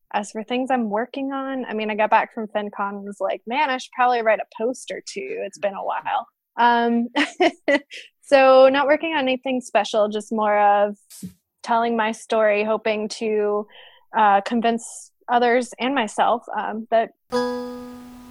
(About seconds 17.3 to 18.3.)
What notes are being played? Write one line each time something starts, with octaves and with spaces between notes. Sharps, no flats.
B3 B4 G#5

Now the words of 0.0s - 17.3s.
As for things I'm working on, I mean, I got back from FinCon and was like, man, I should probably write a post or two. It's been a while. Um, so, not working on anything special, just more of telling my story, hoping to uh, convince others and myself um, that